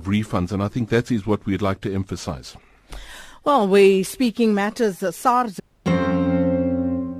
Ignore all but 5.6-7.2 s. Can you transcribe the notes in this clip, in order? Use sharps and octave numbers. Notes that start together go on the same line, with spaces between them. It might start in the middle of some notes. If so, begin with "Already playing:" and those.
F2 C4 C#4 C5